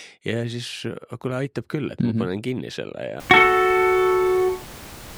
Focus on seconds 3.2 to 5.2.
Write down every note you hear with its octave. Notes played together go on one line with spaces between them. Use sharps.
F#4 A4